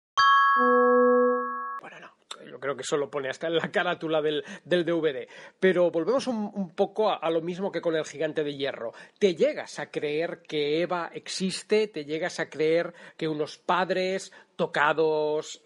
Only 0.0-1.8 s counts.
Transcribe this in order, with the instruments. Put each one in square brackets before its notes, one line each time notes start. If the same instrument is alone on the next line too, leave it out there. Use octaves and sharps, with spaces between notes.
[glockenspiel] C#6 E6 G#6
[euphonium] B3